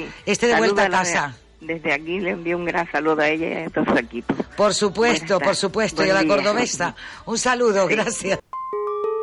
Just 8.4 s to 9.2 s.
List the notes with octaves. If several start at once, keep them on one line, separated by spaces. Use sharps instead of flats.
C6
G#4
D6
A4